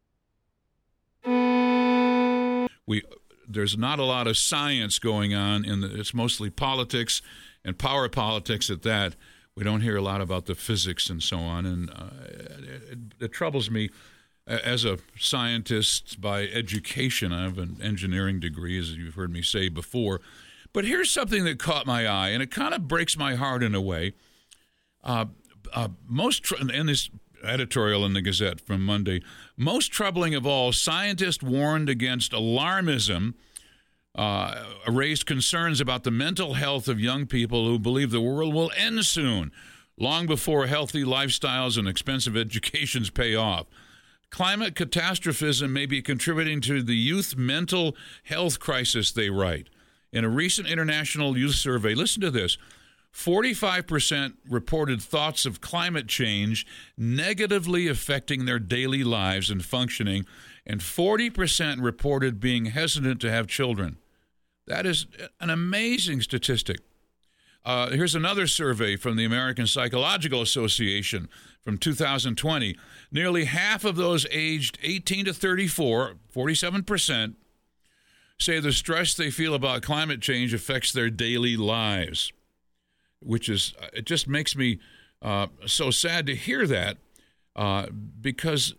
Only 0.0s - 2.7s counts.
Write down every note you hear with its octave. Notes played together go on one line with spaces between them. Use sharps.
B3 A4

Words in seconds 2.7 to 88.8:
we there's not a lot of science going on, and it's mostly politics and power politics at that. We don't hear a lot about the physics and so on, and uh, it, it, troubles me. As a scientist by education, I have an engineering degree, as you've heard me say before. But here's something that caught my eye, and it kind of breaks my heart in a way. Uh, uh, most tr- in this editorial in the Gazette from Monday. Most troubling of all, scientists warned against alarmism, uh, raised concerns about the mental health of young people who believe the world will end soon, long before healthy lifestyles and expensive educations pay off. Climate catastrophism may be contributing to the youth mental health crisis, they write. In a recent international youth survey, listen to this 45% reported thoughts of climate change negatively affecting their daily lives and functioning, and 40% reported being hesitant to have children. That is an amazing statistic. Uh, here's another survey from the American Psychological Association from 2020. Nearly half of those aged 18 to 34, 47%, say the stress they feel about climate change affects their daily lives which is it just makes me uh, so sad to hear that uh, because